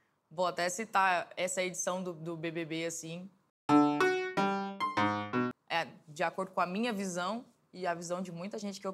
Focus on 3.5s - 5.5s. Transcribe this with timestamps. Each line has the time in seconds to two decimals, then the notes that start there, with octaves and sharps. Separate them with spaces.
3.69 D3
4.00 F#4
4.37 G3
4.80 C6
4.97 G#2
5.33 B2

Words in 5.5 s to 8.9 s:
é, de acordo com a minha visão e a visão de muita gente que eu